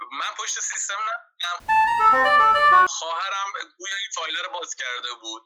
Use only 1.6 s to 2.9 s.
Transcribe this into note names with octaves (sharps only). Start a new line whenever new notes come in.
A5
A#5
A4
C4
D5
A4
D5
F#4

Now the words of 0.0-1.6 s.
من پشت سیستم نبودم.